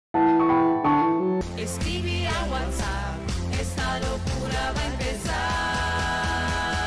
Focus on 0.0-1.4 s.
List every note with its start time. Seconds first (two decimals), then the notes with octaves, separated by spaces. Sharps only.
0.14 E3 F#5 A5
0.40 C#6
0.49 G5 B5
0.84 D3 A5 C#6
1.02 E3
1.19 F#3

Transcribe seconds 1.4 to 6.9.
Escribí a WhatsApp. Esta locura va a empezar.